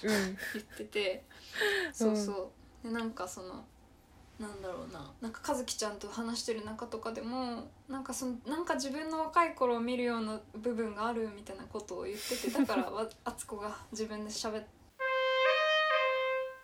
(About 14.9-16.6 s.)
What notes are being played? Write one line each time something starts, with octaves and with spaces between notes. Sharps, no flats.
C5
D#5
C5